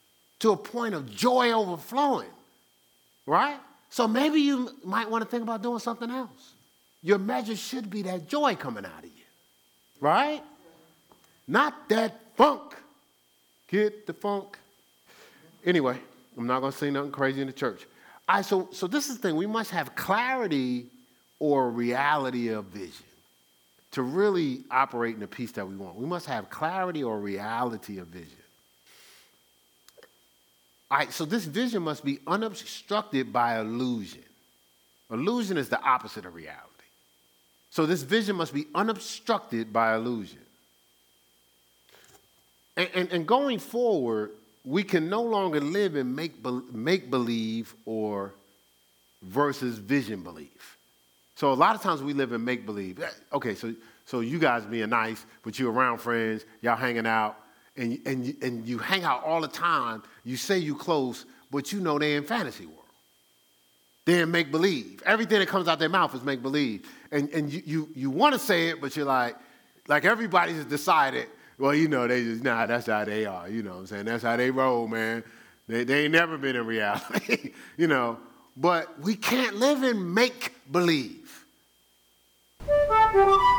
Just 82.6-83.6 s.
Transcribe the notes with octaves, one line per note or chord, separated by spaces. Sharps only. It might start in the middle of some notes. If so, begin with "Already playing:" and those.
D5
A4
G4
D6
B5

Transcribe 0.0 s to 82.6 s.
to a point of joy overflowing, right? So maybe you might want to think about doing something else. Your measure should be that joy coming out of you, right? Not that funk. Get the funk. Anyway, I'm not going to say nothing crazy in the church. I, so, so this is the thing. We must have clarity or reality of vision to really operate in the peace that we want. We must have clarity or reality of vision. All right, so this vision must be unobstructed by illusion. Illusion is the opposite of reality. So this vision must be unobstructed by illusion. And, and, and going forward, we can no longer live in make, make believe or versus vision belief. So a lot of times we live in make believe. Eh, okay, so, so you guys being nice, but you're around friends, y'all hanging out, and, and, and you hang out all the time. You say you close, but you know they in fantasy world. They're in make believe. Everything that comes out their mouth is make believe. And, and you, you, you want to say it, but you're like, like everybody's decided well, you know, they just, nah, that's how they are. You know what I'm saying? That's how they roll, man. They, they ain't never been in reality, you know. But we can't live in make believe.